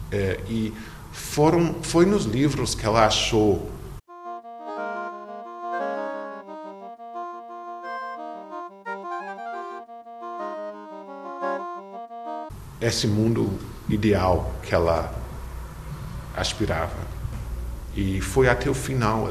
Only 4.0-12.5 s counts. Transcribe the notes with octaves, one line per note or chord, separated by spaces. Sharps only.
F4
A#3
A#3
D#4
G#4
G#3 A#3 A#4
F4
G#3
A#3
F4
A#3
C5
G#3 C#4 C#5
D#4
G#3
G3
D#4
G3
A#3
A#3
F4
A#3
F4
A#3
A#3 C5 C6
A#3
D#4
G3
F4
G3
G3 A#4 A#5
F4
G5
G3 G#5
G4 G5
A#3 G5
F5
F4 G4 G5
A#3
A#3
A#3
F4
G#3 D#4 D#5
G#3
D#4
G3
C#4
F4
G3 C#4 C#5
F4
G3
A#3
A#3
D#4